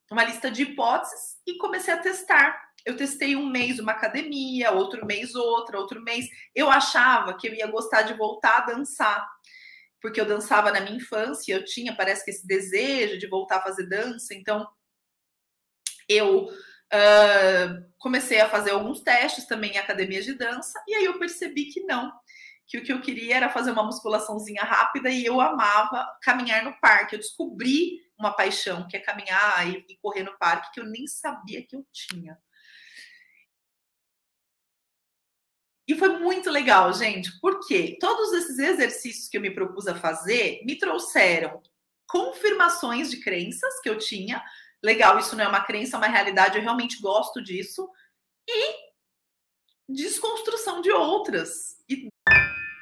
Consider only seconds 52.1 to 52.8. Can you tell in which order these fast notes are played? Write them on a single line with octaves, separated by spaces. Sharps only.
A6 D#7 D7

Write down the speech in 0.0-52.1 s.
uma lista de hipóteses e comecei a testar. Eu testei um mês uma academia, outro mês outra, outro mês. Eu achava que eu ia gostar de voltar a dançar, porque eu dançava na minha infância, eu tinha, parece que esse desejo de voltar a fazer dança. Então, eu uh, comecei a fazer alguns testes também em academias de dança, e aí eu percebi que não, que o que eu queria era fazer uma musculaçãozinha rápida e eu amava caminhar no parque. Eu descobri uma paixão, que é caminhar e, e correr no parque, que eu nem sabia que eu tinha. E foi muito legal, gente, porque todos esses exercícios que eu me propus a fazer me trouxeram confirmações de crenças que eu tinha. Legal, isso não é uma crença, é uma realidade, eu realmente gosto disso. E desconstrução de outras e